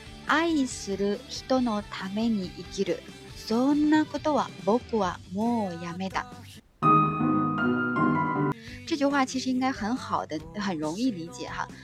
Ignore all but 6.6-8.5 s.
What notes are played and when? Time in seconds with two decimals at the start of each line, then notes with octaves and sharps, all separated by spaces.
6.82 D#2 D#3 G#3 D#6
7.20 G#2 D#3 B3
7.58 B2 B3 F6
7.96 G2 D#3 B3 C6
8.15 B5
8.35 D3 G3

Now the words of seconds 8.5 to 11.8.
这句话其实应该很好的，很容易理解哈。